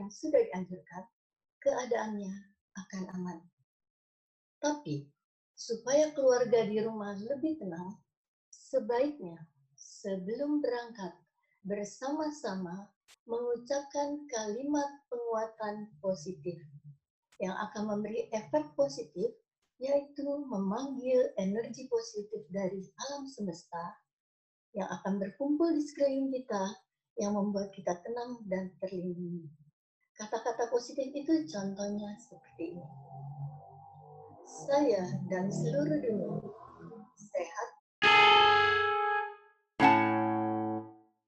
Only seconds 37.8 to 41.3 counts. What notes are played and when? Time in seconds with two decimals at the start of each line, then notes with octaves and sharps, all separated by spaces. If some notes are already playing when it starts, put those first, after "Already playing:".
38.03 G#4 A4
39.80 A2 C#4 F#5 A5